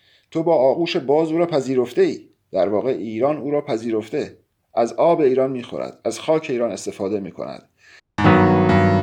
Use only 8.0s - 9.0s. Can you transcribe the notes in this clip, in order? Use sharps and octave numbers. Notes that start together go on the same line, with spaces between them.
G#2
G2 D#3 F#3 B3
G2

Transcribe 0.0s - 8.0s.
تو با آغوش باز او را پذیرفته ای در واقع ایران او را پذیرفته. از آب ایران می‌خورد از خاک ایران استفاده می کند